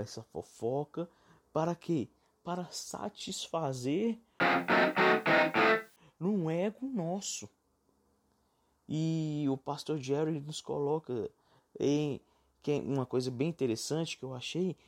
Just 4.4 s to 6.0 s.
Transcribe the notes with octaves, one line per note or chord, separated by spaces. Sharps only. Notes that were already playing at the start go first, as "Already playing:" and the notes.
F2 C#3 F3
A#2 F#3 A3 C4 D#4
F#3 A3 C4 D#4 F#4
E3 G#3 C4 D#4
A2 F3 A3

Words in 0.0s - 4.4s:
essa fofoca, para quê? Para satisfazer